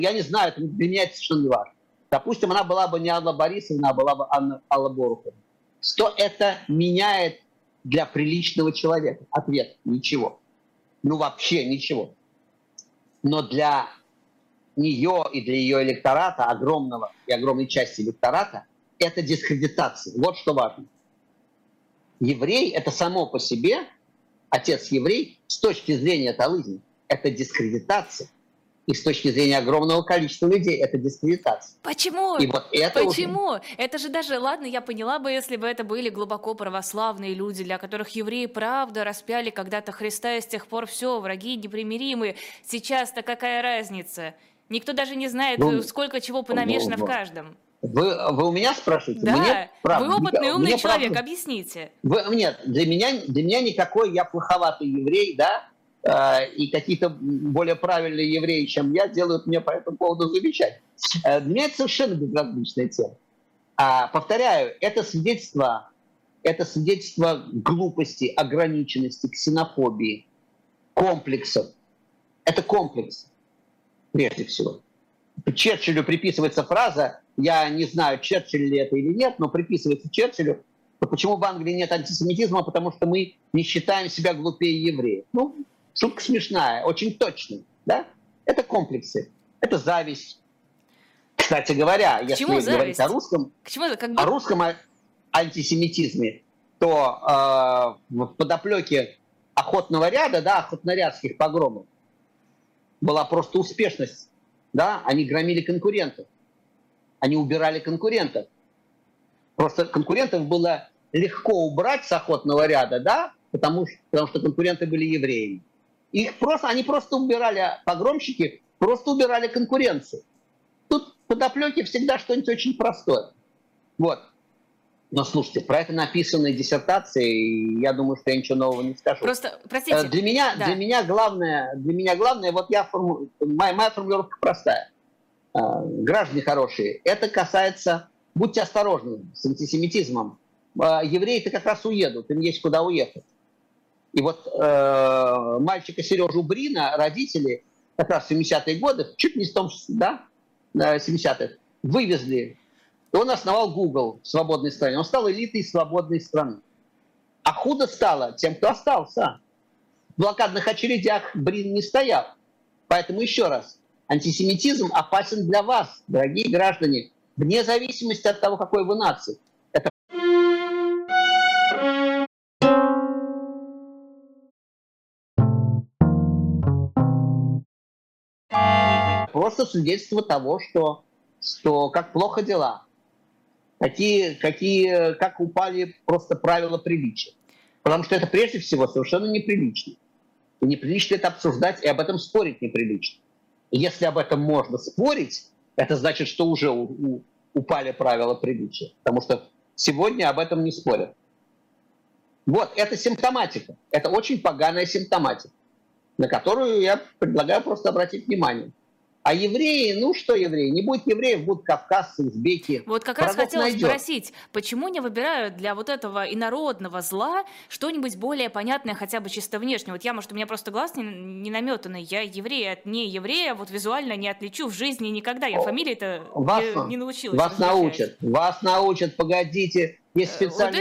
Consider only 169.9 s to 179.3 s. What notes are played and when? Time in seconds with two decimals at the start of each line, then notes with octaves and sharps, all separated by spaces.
170.15 F4
171.11 F#5
171.78 C#4
172.62 C4 C#4
175.38 A2 C3 A3
176.01 E2 D#3 F3 A#3
176.63 F#2 C#3
176.97 B2 D#3 C4
178.54 G2 A3 F5 G#5 D6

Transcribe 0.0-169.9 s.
я не знаю, это для меня это совершенно не важно. Допустим, она была бы не Анна Борисовна, а была бы Анна, Алла Борухова. Что это меняет для приличного человека? Ответ– ничего. Ну, вообще ничего. Но для нее и для ее электората, огромного и огромной части электората, это дискредитация. Вот что важно. Еврей– это само по себе, отец еврей, с точки зрения Талызина, это дискредитация. И с точки зрения огромного количества людей это дискредитация. Почему? И вот это Почему? Уже... Это же даже, ладно, я поняла бы, если бы это были глубоко православные люди, для которых евреи правда распяли когда-то Христа, и с тех пор все, враги непримиримые. Сейчас-то какая разница? Никто даже не знает, ну, сколько чего понамешано ну, в каждом. Вы, вы у меня спрашиваете? Да, мне, правда, вы опытный, умный мне, человек, правда, объясните. Вы, нет, для меня, для меня никакой я плоховатый еврей, да, и какие-то более правильные евреи, чем я, делают мне по этому поводу замечать. Э, меня это совершенно безразличная тема. А, повторяю, это свидетельство, это свидетельство глупости, ограниченности, ксенофобии, комплексов. Это комплекс, прежде всего. Черчиллю приписывается фраза, я не знаю, Черчилль ли это или нет, но приписывается Черчиллю, почему в Англии нет антисемитизма, потому что мы не считаем себя глупее евреев. Ну, Шутка смешная, очень точная. Да? Это комплексы, это зависть. Кстати говоря, К если говорить о русском, К чему? Как бы... о русском антисемитизме, то э, в подоплеке охотного ряда, да, охотнорядских погромов, была просто успешность. Да? Они громили конкурентов. Они убирали конкурентов. Просто конкурентов было легко убрать с охотного ряда, да, потому что, потому что конкуренты были евреями. Их просто, они просто убирали, погромщики просто убирали конкуренцию. Тут подоплеки всегда что-нибудь очень простое. Вот. Но слушайте, про это написаны диссертации, и я думаю, что я ничего нового не скажу. Просто, простите. Э, для меня, да. для меня главное, для меня главное, вот я форму, моя, моя формулировка простая. Э, граждане хорошие, это касается, будьте осторожны с антисемитизмом. Э, евреи-то как раз уедут, им есть куда уехать. И вот э, мальчика Сережу Брина родители как раз в 70-е годы, чуть не в том, да, 70-х, вывезли. И он основал Google в свободной стране. Он стал элитой свободной страны. А худо стало тем, кто остался. В блокадных очередях Брин не стоял. Поэтому еще раз, антисемитизм опасен для вас, дорогие граждане, вне зависимости от того, какой вы нации. Это